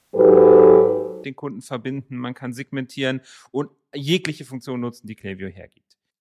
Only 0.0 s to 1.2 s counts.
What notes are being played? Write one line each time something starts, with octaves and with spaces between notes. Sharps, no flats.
G#2 F#3 G4 A4 B4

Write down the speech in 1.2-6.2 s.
den Kunden verbinden, man kann segmentieren und jegliche Funktion nutzen, die Klaviyo hergibt.